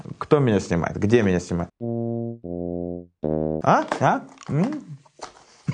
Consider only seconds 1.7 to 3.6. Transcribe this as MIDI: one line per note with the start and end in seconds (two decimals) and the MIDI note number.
1.81 2.30 46
2.44 2.98 41
3.23 3.58 39